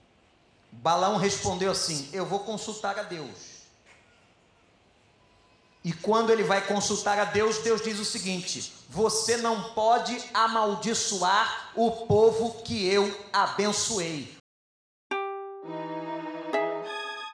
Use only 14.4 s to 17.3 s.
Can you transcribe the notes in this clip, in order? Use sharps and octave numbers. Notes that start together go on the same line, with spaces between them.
G4
E3 D#4
G#4 E5
A5 D#6 G#6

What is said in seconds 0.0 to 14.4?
Balaão respondeu assim: Eu vou consultar a Deus. E quando ele vai consultar a Deus, Deus diz o seguinte: Você não pode amaldiçoar o povo que eu abençoei.